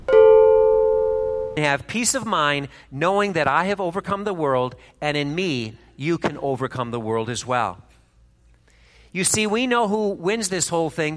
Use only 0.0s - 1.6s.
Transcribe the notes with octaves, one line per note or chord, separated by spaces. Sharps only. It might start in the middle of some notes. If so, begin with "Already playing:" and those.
A4 C5